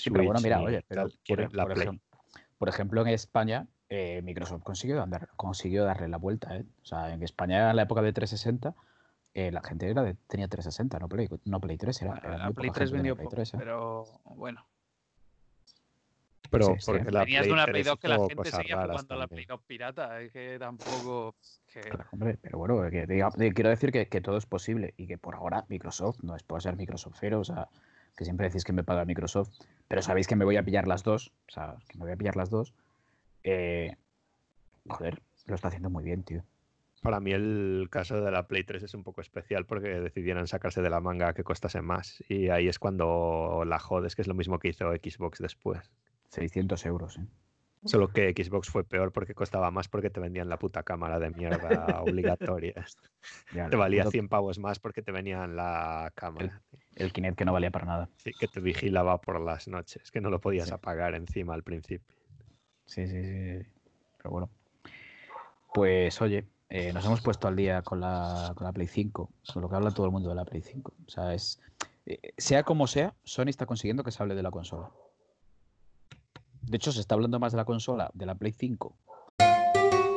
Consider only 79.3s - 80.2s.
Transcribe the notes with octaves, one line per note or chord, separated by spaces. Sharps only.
F4
G4
F#4